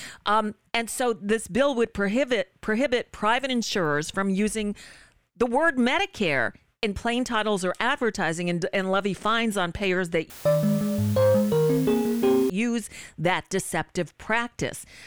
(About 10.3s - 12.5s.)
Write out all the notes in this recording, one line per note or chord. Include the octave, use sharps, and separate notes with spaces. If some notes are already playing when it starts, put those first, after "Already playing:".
D#3 D5
G#3
G#3
G#2
G#2 C5
G#3
D#3 A#4
C4
A#3 G#4
A#3
C4 G4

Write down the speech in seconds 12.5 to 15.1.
use that deceptive practice.